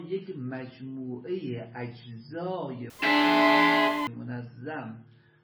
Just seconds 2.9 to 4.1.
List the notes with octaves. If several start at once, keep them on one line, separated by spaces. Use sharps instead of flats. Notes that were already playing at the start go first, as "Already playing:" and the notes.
D4 G#4 E5 C6